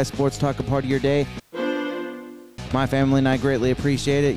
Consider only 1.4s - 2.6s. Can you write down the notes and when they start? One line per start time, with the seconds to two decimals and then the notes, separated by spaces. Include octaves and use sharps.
1.54 F3 B3 D4 C5